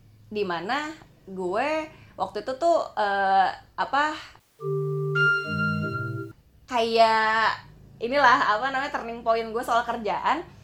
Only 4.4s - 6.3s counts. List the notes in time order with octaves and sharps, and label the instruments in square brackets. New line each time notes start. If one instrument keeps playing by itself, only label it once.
[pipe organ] D3 G4
[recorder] F6
[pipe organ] G2 D#3 G#3
A2 C3